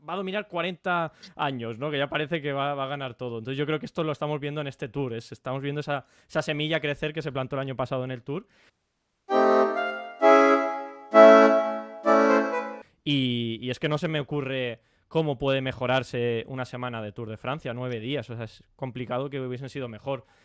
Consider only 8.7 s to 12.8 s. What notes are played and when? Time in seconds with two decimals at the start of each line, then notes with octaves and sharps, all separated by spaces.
9.30 A3 C4 D#4 G4 G5
9.76 F5
10.22 C#4 E4 G#4 E5
11.14 A3 C#4 E4 E5
12.06 A3 C#4 E4 D5
12.29 C5
12.52 B4